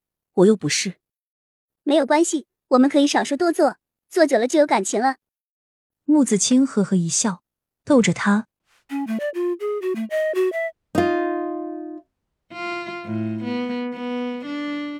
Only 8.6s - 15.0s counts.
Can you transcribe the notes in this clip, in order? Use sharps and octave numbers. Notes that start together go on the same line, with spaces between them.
C#4
A3
D5
F4
G#4
F#4
A3
D#5
F#4
E5
D#4 F4
F4
A2
B3
B3
D4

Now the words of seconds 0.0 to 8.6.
我又不是。没有关系，我们可以少说多做，做久了就有感情了。穆子清呵呵一笑，逗着他。